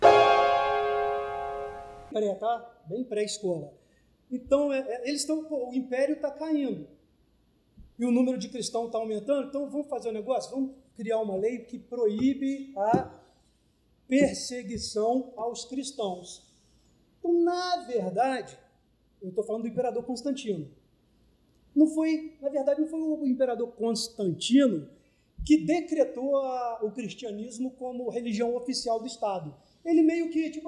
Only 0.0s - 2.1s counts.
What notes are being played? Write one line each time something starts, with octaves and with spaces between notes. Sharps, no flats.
G#4 C5 C#5 F5 G5 G#5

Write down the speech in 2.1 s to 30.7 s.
pré, tá? Bem pré-escola. Então, é, é, eles estão, o império está caindo. E o número de cristãos está aumentando, então vamos fazer um negócio? Vamos criar uma lei que proíbe a perseguição aos cristãos. Então, na verdade, eu estou falando do imperador Constantino. Não foi, na verdade, não foi o imperador Constantino que decretou a, o cristianismo como religião oficial do Estado. Ele meio que, tipo